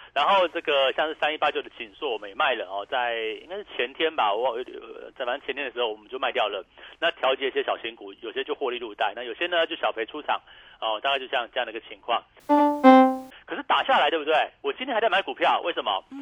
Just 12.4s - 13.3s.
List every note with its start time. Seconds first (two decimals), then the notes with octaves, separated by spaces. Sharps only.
12.49 D4
12.84 C4